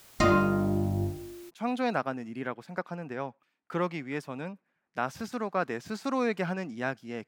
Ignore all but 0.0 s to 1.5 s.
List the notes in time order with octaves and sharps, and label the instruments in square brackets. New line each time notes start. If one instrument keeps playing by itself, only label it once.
[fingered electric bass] G1 G2 [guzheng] F4 D#5 F5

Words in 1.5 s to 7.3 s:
창조해 나가는 일이라고 생각하는데요. 그러기 위해서는 나 스스로가 내 스스로에게 하는 이야기에